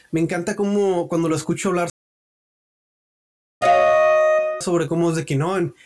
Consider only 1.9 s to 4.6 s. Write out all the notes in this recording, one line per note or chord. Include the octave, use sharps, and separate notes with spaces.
F#4 C#5 D#5 F5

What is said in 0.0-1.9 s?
Me encanta como cuando lo escucho hablar